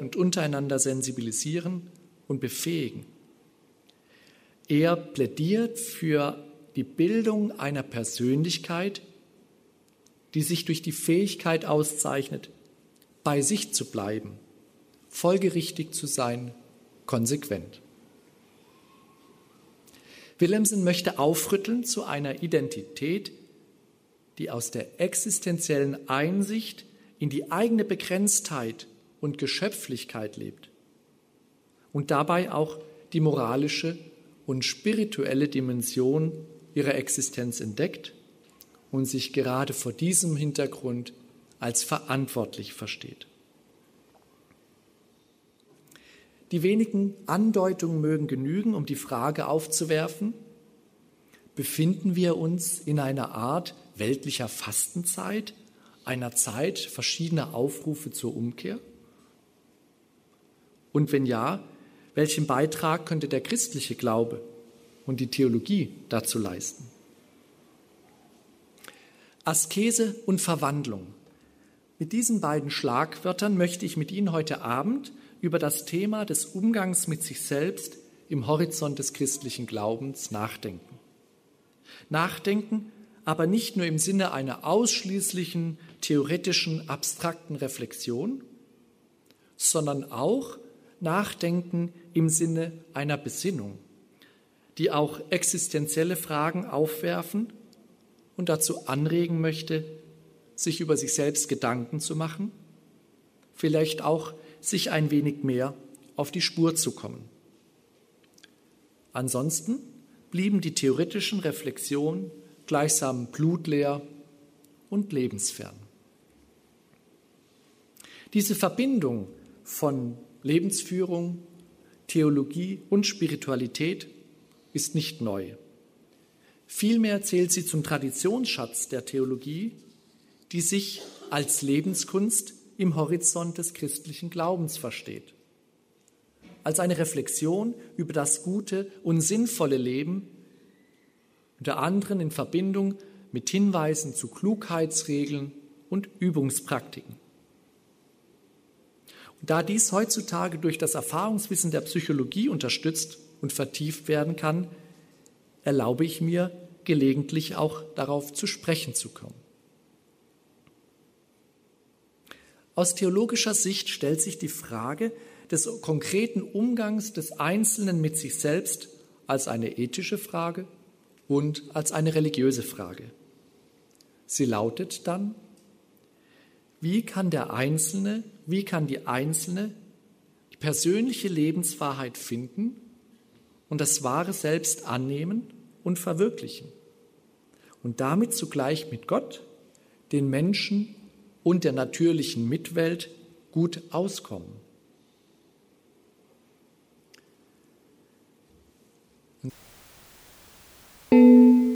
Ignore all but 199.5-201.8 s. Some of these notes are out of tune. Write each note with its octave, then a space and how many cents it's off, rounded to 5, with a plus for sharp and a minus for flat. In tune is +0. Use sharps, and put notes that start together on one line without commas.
B3 +0 A4 +0